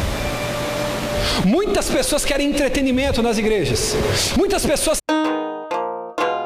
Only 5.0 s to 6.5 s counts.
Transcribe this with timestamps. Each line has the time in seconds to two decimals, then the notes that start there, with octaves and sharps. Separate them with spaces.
5.09 D#4
5.24 D#3 G#3 B3
5.71 F3 A#3
6.18 B2 G#3 B3 F4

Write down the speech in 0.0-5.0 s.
Muitas pessoas querem entretenimento nas igrejas. Muitas pessoas